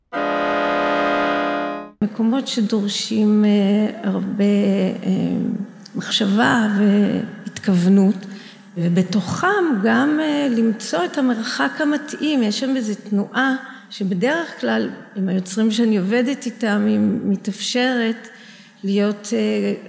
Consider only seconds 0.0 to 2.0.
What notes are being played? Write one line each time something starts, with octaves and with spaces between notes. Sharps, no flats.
F3 G#3 B3 D4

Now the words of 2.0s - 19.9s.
מקומות שדורשים אה, הרבה מחשבה והתכוונות. ובתוכם גם אה, למצוא את המרחק המתאים, יש שם איזו תנועה שבדרך כלל עם היוצרים שאני עובדת איתם היא מתאפשרת להיות, אה,